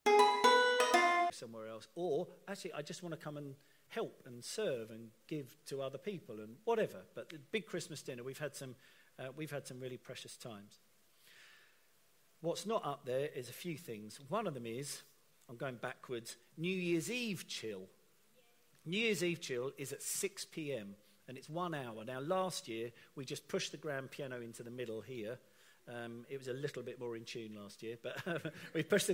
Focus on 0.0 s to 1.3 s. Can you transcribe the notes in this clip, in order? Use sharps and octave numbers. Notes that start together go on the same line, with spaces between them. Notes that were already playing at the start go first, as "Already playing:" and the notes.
G#4
B5
B4
D#5
F4